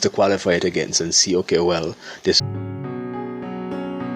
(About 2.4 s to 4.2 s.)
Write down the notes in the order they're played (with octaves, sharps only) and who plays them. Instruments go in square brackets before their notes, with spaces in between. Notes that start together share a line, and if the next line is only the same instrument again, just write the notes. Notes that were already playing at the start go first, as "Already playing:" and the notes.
Already playing: [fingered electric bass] G#2 C#3 [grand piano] F#3 G#4
[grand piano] C#4
B2
G#4
F#3
C#4
B2